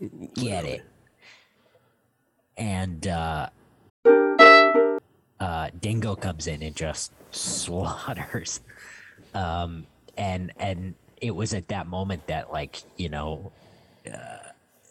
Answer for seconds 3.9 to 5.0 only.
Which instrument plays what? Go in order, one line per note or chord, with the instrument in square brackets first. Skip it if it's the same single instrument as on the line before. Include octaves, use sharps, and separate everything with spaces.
[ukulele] D4 G4 A#4
[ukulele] D4 G4 A#4 [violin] E5
[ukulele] D4 G4 A#4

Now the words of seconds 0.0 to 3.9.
get it. And uh